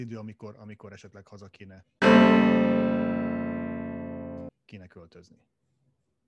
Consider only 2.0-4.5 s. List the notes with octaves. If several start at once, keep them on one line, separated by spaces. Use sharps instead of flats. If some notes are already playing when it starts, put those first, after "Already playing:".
F2 C#3 G3 A3 A#3 C4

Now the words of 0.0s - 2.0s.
idő, amikor, amikor esetleg haza kéne